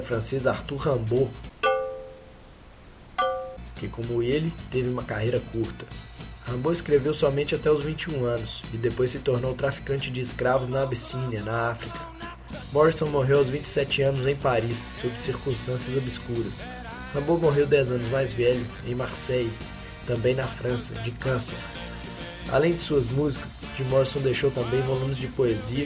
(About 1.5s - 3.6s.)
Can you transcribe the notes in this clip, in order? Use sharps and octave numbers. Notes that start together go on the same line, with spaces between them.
A4 C5 G5 D6 F#6
C5 F#5 D6 F#6